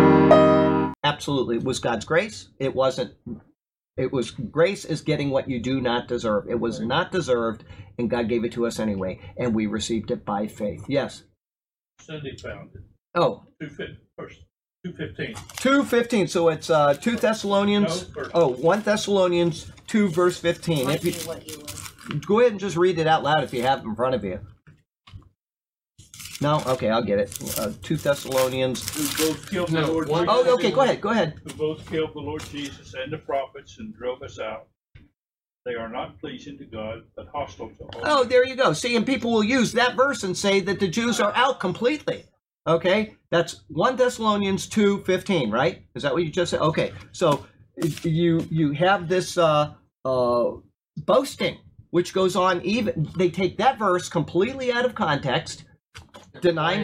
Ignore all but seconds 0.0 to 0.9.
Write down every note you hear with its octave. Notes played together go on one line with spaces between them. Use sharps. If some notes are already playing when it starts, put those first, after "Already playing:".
Already playing: F2 D#3 G3
D#5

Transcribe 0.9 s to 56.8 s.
Absolutely. It was God's grace. It wasn't. It was grace is getting what you do not deserve. It was not deserved, and God gave it to us anyway, and we received it by faith. Yes. Cindy found it. Oh, Two fif- first, two fifteen. 215. So it's uh, 2 Thessalonians. No, first. Oh, 1 Thessalonians 2, verse 15. If you, what you want. go ahead and just read it out loud if you have it in front of you. No? Okay, I'll get it. Uh, 2 Thessalonians. Who both killed No, the Lord one- Jesus. Oh, okay, go ahead. Go ahead. Who both killed the Lord Jesus and the prophets and drove us out. They are not pleasing to God, but hostile to all. Oh, there you go. See, and people will use that verse and say that the Jews are out completely. Okay, that's one Thessalonians two fifteen, right? Is that what you just said? Okay, so you you have this uh, uh, boasting, which goes on. Even they take that verse completely out of context, denying